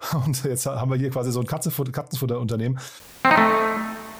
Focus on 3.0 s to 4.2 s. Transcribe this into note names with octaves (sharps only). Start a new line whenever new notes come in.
C4
D#4
A3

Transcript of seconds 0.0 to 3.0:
Und jetzt haben wir hier quasi so ein Katzenfutter, Katzenfutterunternehmen.